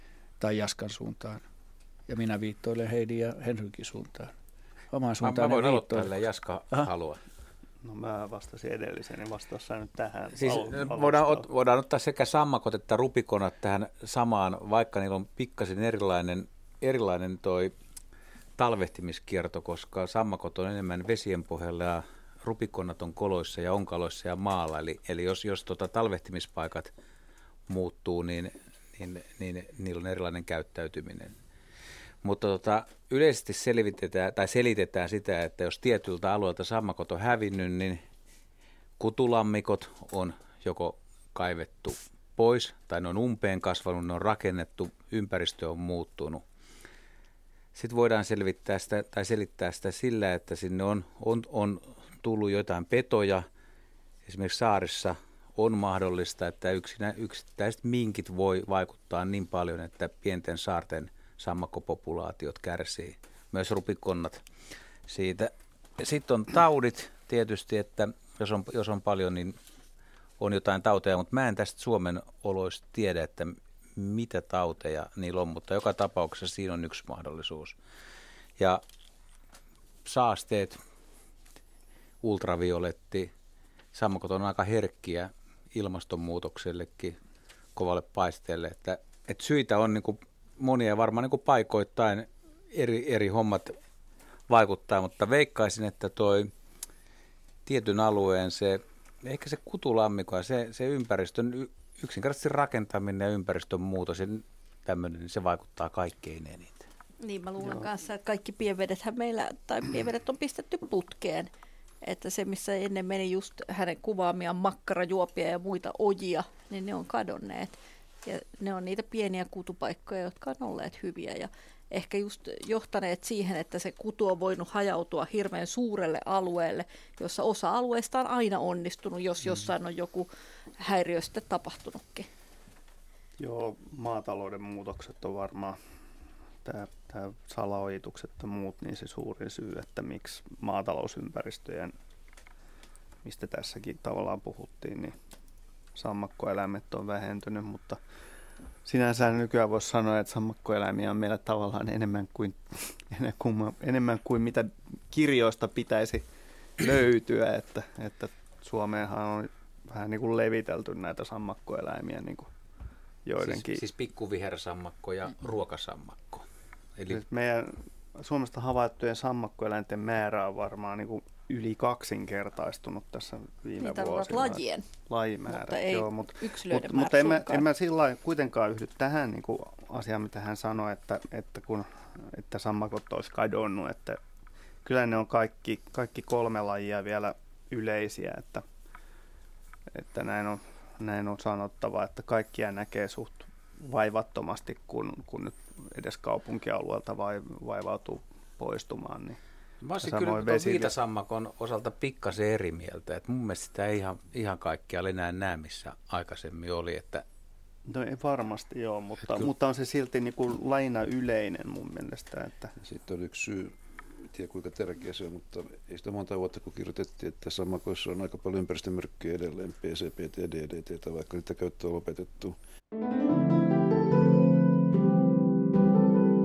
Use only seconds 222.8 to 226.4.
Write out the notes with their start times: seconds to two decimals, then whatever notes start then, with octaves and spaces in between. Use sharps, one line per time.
222.92 A3
223.02 B3
223.11 C4
223.20 D4
223.29 D3 F3 A3 C4 E4
223.50 E4
223.71 G4
223.91 A4
224.11 D3 F3 A3 C4 B4
224.92 E3 G3 C4 G4
225.73 E3 G3 C4 G4 B4
225.95 A4
226.14 B4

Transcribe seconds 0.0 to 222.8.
tai Jaskan suuntaan. Ja minä viittoilen Heidi ja Henrykin suuntaan. Omaan suuntaan mä, mä voin aloittaa, Jaska Aha. haluaa. No mä vastasin edellisen, niin vastaus nyt tähän. Siis al- voidaan, ot, voidaan ottaa sekä sammakot että rupikonat tähän samaan, vaikka niillä on pikkasen erilainen, erilainen toi talvehtimiskierto, koska sammakot on enemmän vesien pohjalla ja rupikonnat on koloissa ja onkaloissa ja maalla. Eli, eli jos, jos tota talvehtimispaikat muuttuu, niin, niin, niin niillä on erilainen käyttäytyminen. Mutta tota, yleisesti selvitetään, tai selitetään sitä, että jos tietyltä alueelta sammakot on hävinnyt, niin kutulammikot on joko kaivettu pois tai ne on umpeen kasvanut, ne on rakennettu, ympäristö on muuttunut. Sitten voidaan selvittää sitä, tai selittää sitä sillä, että sinne on, on, on tullut jotain petoja. Esimerkiksi saarissa on mahdollista, että yksittäiset minkit voi vaikuttaa niin paljon, että pienten saarten sammakkopopulaatiot kärsii, myös rupikonnat siitä. Sitten on taudit tietysti, että jos on, jos on paljon, niin on jotain tauteja, mutta mä en tästä Suomen oloista tiedä, että mitä tauteja niillä on, mutta joka tapauksessa siinä on yksi mahdollisuus. Ja saasteet, ultravioletti, sammakot on aika herkkiä ilmastonmuutoksellekin, kovalle paisteelle, että, että syitä on niin kuin monia varmaan niin kuin paikoittain eri, eri hommat vaikuttaa, mutta veikkaisin, että toi tietyn alueen se, ehkä se kutulammiko se, se ympäristön yksinkertaisesti rakentaminen ja ympäristön muutos ja tämmöinen, niin se vaikuttaa kaikkein eniten. Niin, mä luulen Joo. kanssa, että kaikki pienvedethän meillä, tai pienvedet on pistetty putkeen. Että se, missä ennen meni just hänen kuvaamiaan makkarajuopia ja muita ojia, niin ne on kadonneet. Ja ne on niitä pieniä kutupaikkoja, jotka on olleet hyviä ja ehkä just johtaneet siihen, että se kutu on voinut hajautua hirveän suurelle alueelle, jossa osa alueesta on aina onnistunut, jos mm. jossain on joku häiriö sitten tapahtunutkin. Joo, maatalouden muutokset on varmaan tämä, tämä salaojitukset ja muut, niin se suurin syy, että miksi maatalousympäristöjen, mistä tässäkin tavallaan puhuttiin, niin sammakkoeläimet on vähentynyt, mutta sinänsä nykyään voisi sanoa, että sammakkoeläimiä on meillä tavallaan enemmän kuin, enemmän kuin mitä kirjoista pitäisi löytyä, että, että Suomeenhan on vähän niin kuin levitelty näitä sammakkoeläimiä niin kuin joidenkin. Siis, siis pikkuvihersammakko ja ruokasammakko. Eli... Siis meidän Suomesta havaittujen sammakkoeläinten määrä on varmaan niin kuin yli kaksinkertaistunut tässä viime Niitä vuosina. lajien. Lajimäärä, mutta ei joo, mutta, mutta, mutta en, mä, en mä sillä kuitenkaan yhdy tähän niin kuin asiaan, mitä hän sanoi, että, että, kun, että sammakot olisi kadonnut, että kyllä ne on kaikki, kaikki kolme lajia vielä yleisiä, että, että näin, on, näin on sanottava, että kaikkia näkee suht vaivattomasti, kun, kun nyt edes kaupunkialueelta vai, vaivautuu poistumaan. Niin Mä olisin kyllä vesi... viitasammakon osalta pikkasen eri mieltä. että mun mielestä sitä ei ihan, ihan kaikkialla enää näe, missä aikaisemmin oli. Että No ei varmasti joo, mutta, kyllä. mutta on se silti niin kuin laina yleinen mun mielestä. Että... Sitten on yksi syy, en tiedä kuinka tärkeä se on, mutta ei sitä monta vuotta kun kirjoitettiin, että sammakoissa on aika paljon ympäristömyrkkyjä edelleen, PCP ja DDT, vaikka niitä käyttöä on lopetettu,